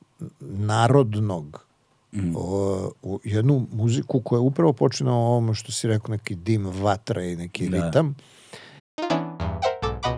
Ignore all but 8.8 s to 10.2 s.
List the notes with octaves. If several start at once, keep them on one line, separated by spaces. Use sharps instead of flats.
D#4 F4
E3 B3 C#4 D4 E4
E2 G2
A#4 C5 E5 F#5 G5
B1 G#2 A4 D6 E6
C#2 B2 D#5 F#5 B5 D6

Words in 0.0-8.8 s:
narodnog mm. uh, u jednu muziku koja je upravo počinao ovome što si rekao neki dim vatra i neki da. ritam